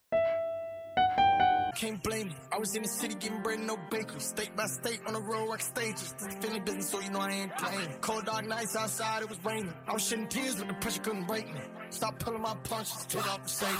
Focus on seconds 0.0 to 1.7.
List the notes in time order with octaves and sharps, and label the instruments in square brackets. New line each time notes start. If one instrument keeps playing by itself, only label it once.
[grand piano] E5
F#5
G5
F#5